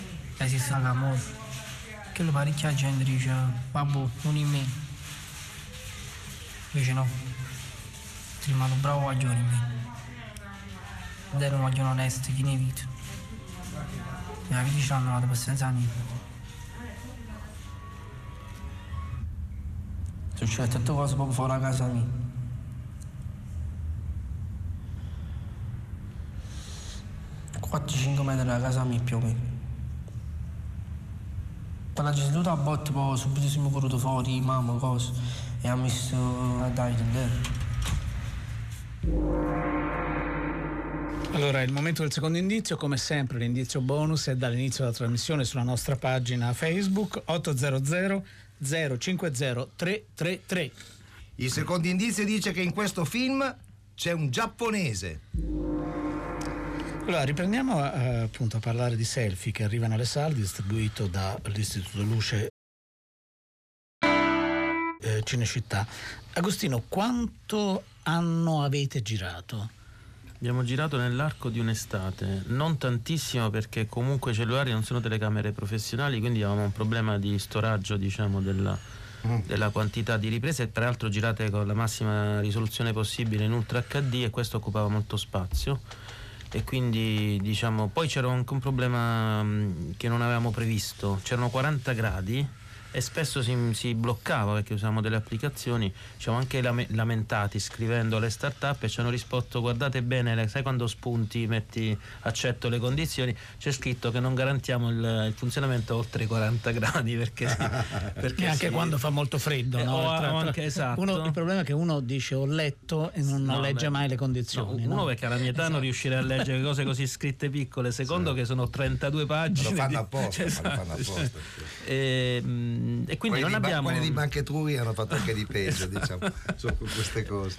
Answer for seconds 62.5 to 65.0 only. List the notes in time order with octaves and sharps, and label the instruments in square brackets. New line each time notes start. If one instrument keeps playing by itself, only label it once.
[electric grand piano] C2 D4 [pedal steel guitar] E4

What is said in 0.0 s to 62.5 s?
esiste la camorra che lo parecchia gente dice vabbè non in me. Invece no. Ti rimane un bravo guaglione in me. Ed era un guaglione chi ne vita e la vita ce l'hanno data per senza succede tante cose proprio fuori la casa mia Quattro, cinque metri da casa mia più o meno. Per la seduta a botte poi subito siamo venuti fuori, mamma, cose, e ha messo a Davide dentro. Allora, il momento del secondo indizio, come sempre l'indizio bonus è dall'inizio della trasmissione sulla nostra pagina Facebook 800 050 333. Il secondo indizio dice che in questo film c'è un giapponese. Allora, riprendiamo eh, appunto a parlare di selfie che arrivano alle sale, distribuito dall'Istituto Luce